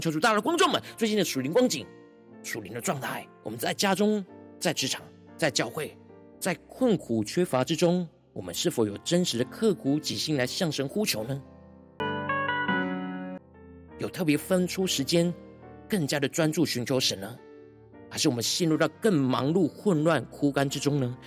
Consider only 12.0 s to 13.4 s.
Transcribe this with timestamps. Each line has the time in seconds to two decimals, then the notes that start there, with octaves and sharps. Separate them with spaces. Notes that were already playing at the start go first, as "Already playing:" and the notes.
Already playing: G2 D3 A3 D4 B4
12.29 C#5
12.48 B4
12.68 F#3 C#4 B4